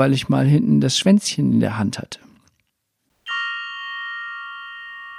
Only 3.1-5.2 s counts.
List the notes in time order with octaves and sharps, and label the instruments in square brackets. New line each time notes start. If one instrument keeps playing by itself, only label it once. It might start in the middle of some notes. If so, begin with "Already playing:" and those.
[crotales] C#6 D6 F6 A#6 F7 G7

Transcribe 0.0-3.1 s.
weil ich mal hinten das Schwänzchen in der Hand hatte.